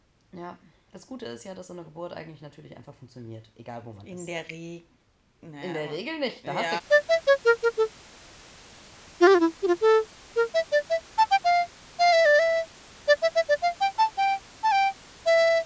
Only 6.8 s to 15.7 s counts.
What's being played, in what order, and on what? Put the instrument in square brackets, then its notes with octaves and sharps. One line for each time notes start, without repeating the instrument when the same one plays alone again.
[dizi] D5
E5
C#5
A#4
A#4
A4
F4
G4
F4
E4
G4
F4
A4
A#4
E5
D5
E5
A5
G5
F5
F5
E5
D5
E5
D5
E5
E5
D5
F5
G5
A5
G5
A5
G5
E5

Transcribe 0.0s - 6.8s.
Ja, das Gute ist ja, dass so eine Geburt eigentlich natürlich einfach funktioniert, egal wo man In ist. der Regel. Naja, In der Regel nicht, da hast du Ja.